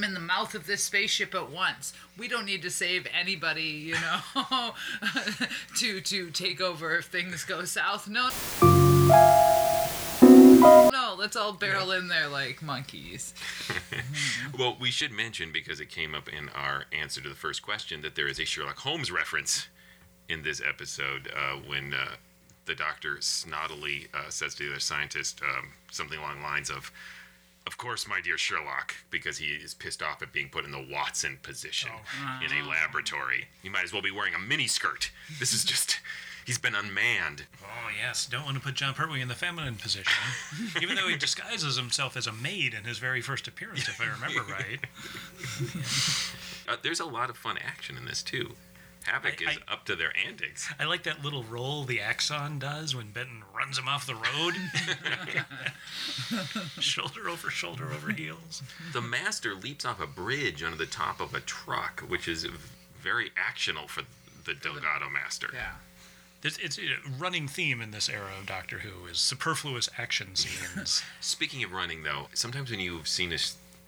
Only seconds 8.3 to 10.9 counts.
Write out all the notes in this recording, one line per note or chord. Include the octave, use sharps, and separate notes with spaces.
F#2 C#3 F4 D6
E5 F5 G#5
B3 C4 D4 E4 F#4
D#5 F5 B5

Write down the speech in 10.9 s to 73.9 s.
no, let's all barrel in there like monkeys. Well, we should mention because it came up in our answer to the first question that there is a Sherlock Holmes reference in this episode uh, when uh, the doctor snottily uh, says to the other scientist um, something along the lines of. Of course, my dear Sherlock, because he is pissed off at being put in the Watson position in a laboratory. He might as well be wearing a miniskirt. This is just. He's been unmanned. Oh yes, don't want to put Jon Pertwee in the feminine position, even though he disguises himself as a maid in his very first appearance, if I remember right. Uh, there's a lot of fun action in this, too. Havoc I- is I- up to their antics. I like that little roll the Axon does when Benton runs him off the road. shoulder over shoulder over heels. The Master leaps off a bridge onto the top of a truck, which is very actional for the Delgado Master. Yeah. It's, it's a running theme in this era of Doctor Who is superfluous action scenes. Speaking of running, though, sometimes when you've seen a s-